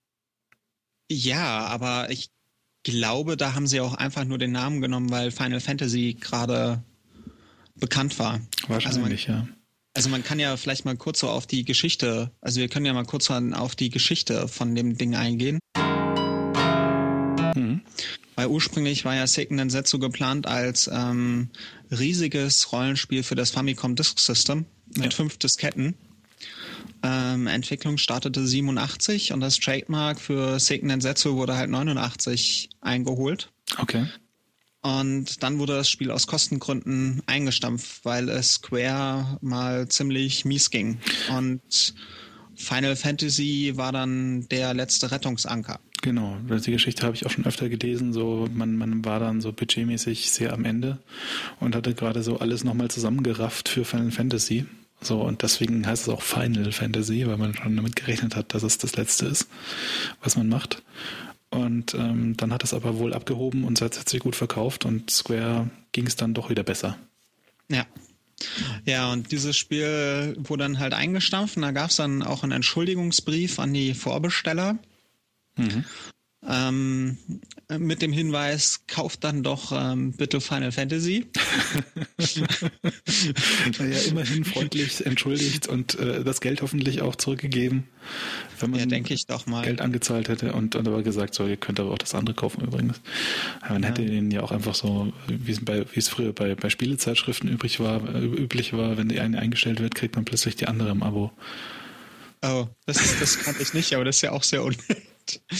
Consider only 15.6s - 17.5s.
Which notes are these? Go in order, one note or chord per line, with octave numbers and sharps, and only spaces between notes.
F#2 D#3 G#3 A#5
B5
F#2 C#3 E3 G3 A#5
E3